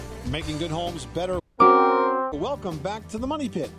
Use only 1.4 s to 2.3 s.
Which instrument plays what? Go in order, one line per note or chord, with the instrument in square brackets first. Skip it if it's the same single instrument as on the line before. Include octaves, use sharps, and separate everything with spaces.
[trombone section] C4 [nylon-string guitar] C#4 F#4 [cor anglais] A#4 [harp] D6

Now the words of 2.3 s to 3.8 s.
Welcome back to the Money Pit.